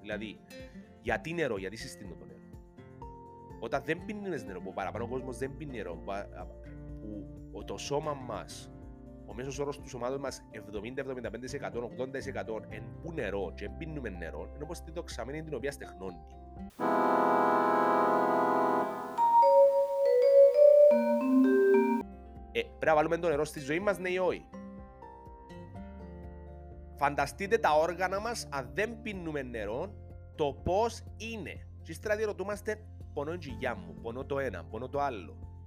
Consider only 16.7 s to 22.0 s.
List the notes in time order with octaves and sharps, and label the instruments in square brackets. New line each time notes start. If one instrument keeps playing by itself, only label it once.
[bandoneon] C3 F3 G#3 B3 E4
[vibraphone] A#5
C#5
B4
C#5
D5
A#3
C4
G4
A#3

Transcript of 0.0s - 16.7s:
Δηλαδή, γιατί νερό, γιατί συστήνω το νερό. Όταν δεν πίνεις νερό, που παραπάνω ο κόσμος δεν πίνει νερό, που το σώμα μας ο μέσος όρος του ομάδων μας 70-75%, 80% εν που νερό και πίνουμε νερό, είναι όπως τη δοξαμένη την οποία στεχνώνει.